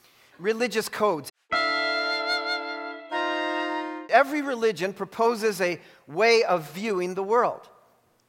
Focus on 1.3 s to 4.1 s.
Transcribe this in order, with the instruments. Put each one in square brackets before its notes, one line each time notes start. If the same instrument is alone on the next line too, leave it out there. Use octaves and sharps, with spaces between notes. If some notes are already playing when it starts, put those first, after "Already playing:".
[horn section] D4 E4 A4 [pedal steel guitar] E5 [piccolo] F5
[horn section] D#4 F4 C5 [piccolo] A#5